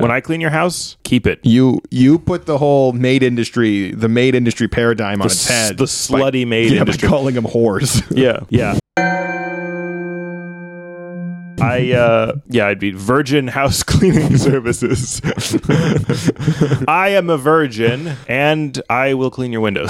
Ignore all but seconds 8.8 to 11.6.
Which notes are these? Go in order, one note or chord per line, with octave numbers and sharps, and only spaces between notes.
F3 E4 C#5 F#5 G6 D7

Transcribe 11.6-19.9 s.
I, uh, yeah, I'd be virgin house cleaning services. I am a virgin, and I will clean your windows.